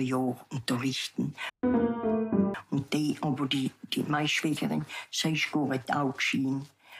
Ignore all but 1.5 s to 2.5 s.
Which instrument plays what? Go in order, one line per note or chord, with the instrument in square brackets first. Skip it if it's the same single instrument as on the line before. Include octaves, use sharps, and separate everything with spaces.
[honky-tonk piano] B3
A#3
A3
G3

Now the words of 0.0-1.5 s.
Jahre unterrichten.